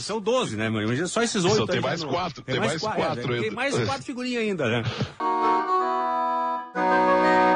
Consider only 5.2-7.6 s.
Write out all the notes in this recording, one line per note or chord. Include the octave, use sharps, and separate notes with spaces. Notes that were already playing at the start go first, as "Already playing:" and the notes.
Already playing: A#3 D#4 F#4
A4
G4
F#4
B3 E4
F#3 B3 D#4 B4
C5
C#5
D#5